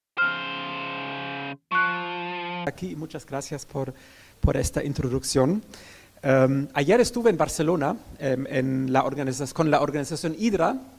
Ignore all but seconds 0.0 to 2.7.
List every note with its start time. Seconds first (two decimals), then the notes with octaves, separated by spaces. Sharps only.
0.18 C#3 C5 F6
1.72 F3 C#6 F#6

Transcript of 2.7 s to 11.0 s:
aquí y muchas gracias por, por esta introducción. Um, ayer estuve en Barcelona em, en la con la organización Hydra,